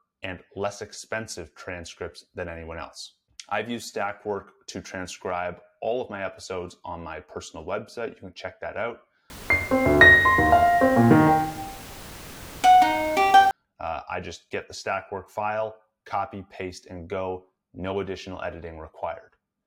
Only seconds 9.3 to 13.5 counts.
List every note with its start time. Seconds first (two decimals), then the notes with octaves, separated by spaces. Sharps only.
9.50 C7
9.71 C4
9.86 D2
10.01 A#6
10.25 C6
10.38 D#2
10.52 F5
10.81 C4
10.96 A#2
11.11 D#3
11.27 G5
12.64 F#5
12.82 D#4
13.17 G4
13.34 G5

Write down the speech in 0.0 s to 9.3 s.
and less expensive transcripts than anyone else. I've used Stakwork to transcribe all of my episodes on my personal website. You can check that out.